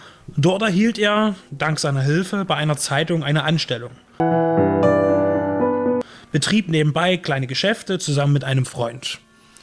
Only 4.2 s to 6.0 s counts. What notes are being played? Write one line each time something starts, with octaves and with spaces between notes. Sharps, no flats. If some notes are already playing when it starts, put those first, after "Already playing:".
Already playing: E3 F#5
E3
G2
G2 D5
D4
D4
B3 B4
B3